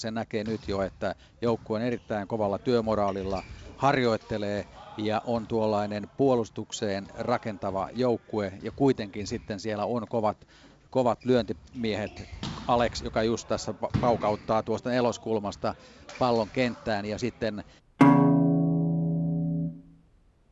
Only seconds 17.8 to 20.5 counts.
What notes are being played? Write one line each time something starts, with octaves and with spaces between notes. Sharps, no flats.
E2 C#3